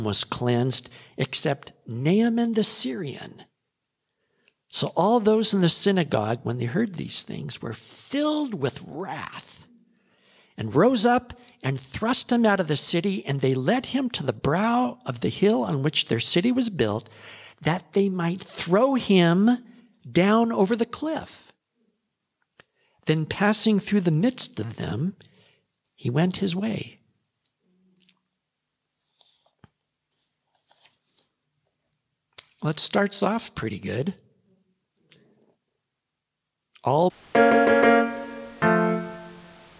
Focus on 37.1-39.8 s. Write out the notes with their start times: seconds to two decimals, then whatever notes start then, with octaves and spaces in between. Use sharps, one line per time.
37.35 A#3 C#4
37.51 A#3 C#4
37.67 A#3 C#4
37.83 A#3 C#4
38.62 F3 A3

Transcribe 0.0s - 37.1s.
was cleansed except Naaman the Syrian. So all those in the synagogue, when they heard these things, were filled with wrath and rose up and thrust him out of the city, and they led him to the brow of the hill on which their city was built, that they might throw him down over the cliff. Then passing through the midst of them, he went his way. Well, it starts off pretty good. All